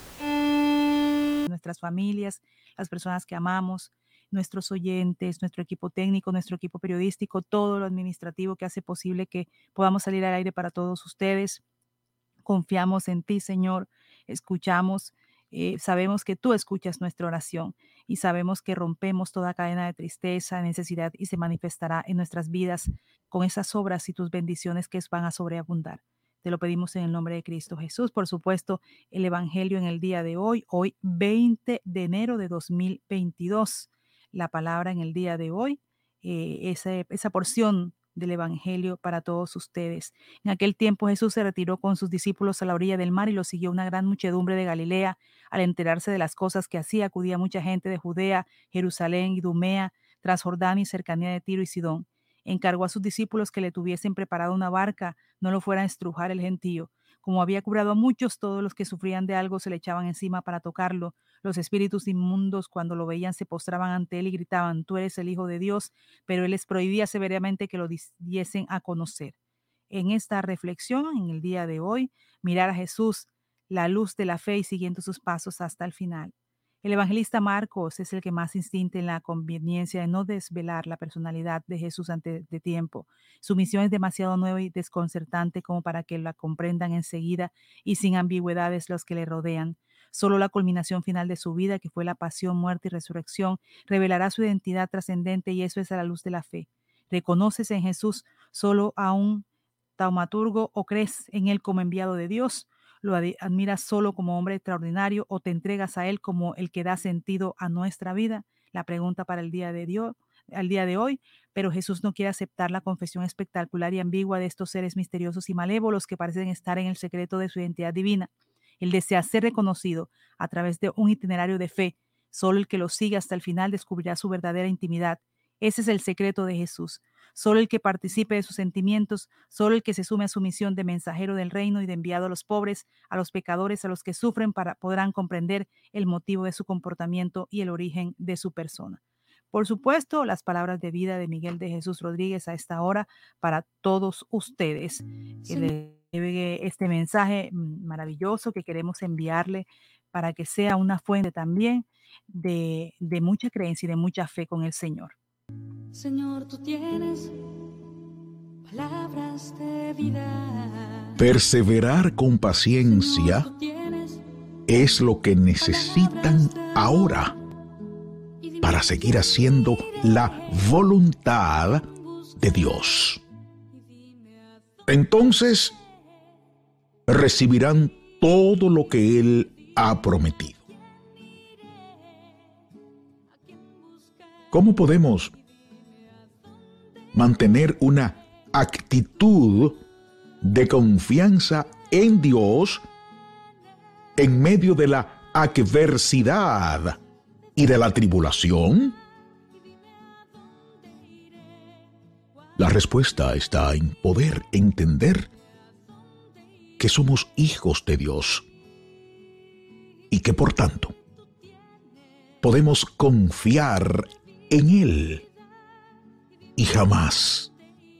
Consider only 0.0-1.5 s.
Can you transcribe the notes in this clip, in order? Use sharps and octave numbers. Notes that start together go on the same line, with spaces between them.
D4